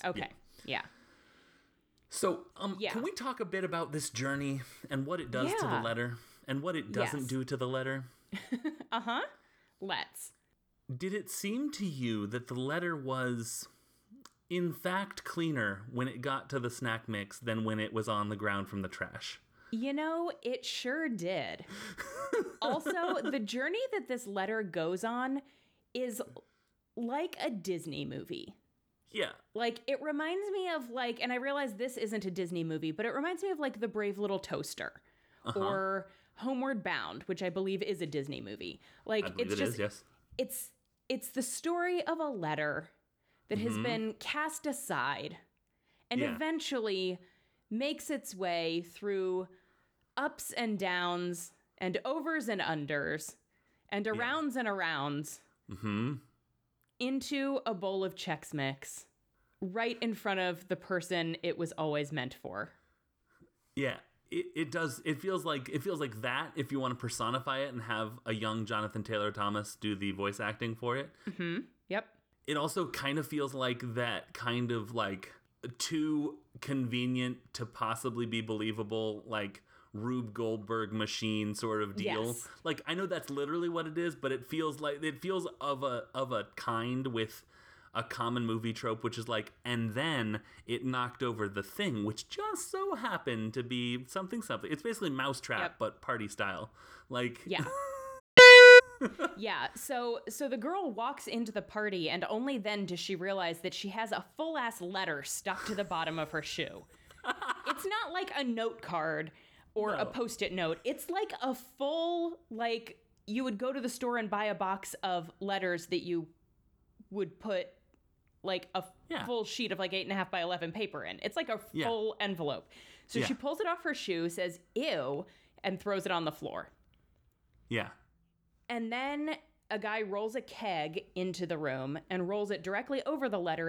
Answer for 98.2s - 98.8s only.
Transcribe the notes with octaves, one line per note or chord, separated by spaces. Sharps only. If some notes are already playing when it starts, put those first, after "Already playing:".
B4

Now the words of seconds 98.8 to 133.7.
yeah. So so the girl walks into the party and only then does she realize that she has a full ass letter stuck to the bottom of her shoe. it's not like a note card or a post-it note. It's like a full like you would go to the store and buy a box of letters that you would put like a Yeah. full sheet of like eight and a half by eleven paper in. It's like a Yeah. full envelope. So Yeah. she pulls it off her shoe, says "ew," and throws it on the floor. yeah. And then a guy rolls a keg into the room and rolls it directly over the letter